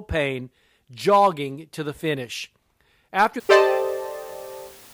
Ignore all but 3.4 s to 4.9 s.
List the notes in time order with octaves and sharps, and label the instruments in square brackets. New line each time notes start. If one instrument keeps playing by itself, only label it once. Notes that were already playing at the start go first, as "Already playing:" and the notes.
[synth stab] G4 A4 C5 D5 D#5 A5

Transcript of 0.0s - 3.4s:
pain, jogging to the finish. After